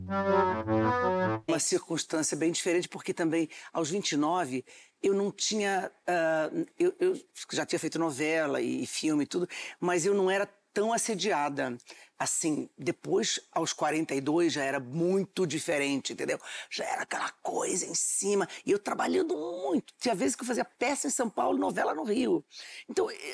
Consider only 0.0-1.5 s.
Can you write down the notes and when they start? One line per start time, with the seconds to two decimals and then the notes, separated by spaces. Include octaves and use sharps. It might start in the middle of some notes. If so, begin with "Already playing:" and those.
Already playing: F#2
0.09 G3
0.28 F#3
0.46 A2
0.65 A2
0.83 B3
1.02 F#3
1.21 A2